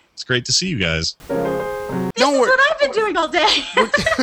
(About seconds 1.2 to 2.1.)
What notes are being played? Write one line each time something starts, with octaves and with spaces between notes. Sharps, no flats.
C#3 F3 G#3 A#4 C#5
G#4 C5
G#4 C5
C3 F#3